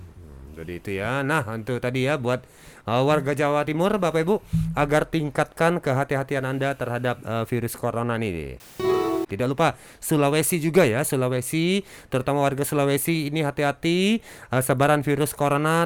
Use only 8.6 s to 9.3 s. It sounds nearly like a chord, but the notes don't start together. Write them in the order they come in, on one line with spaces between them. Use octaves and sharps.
F#4 E4 G#4 A4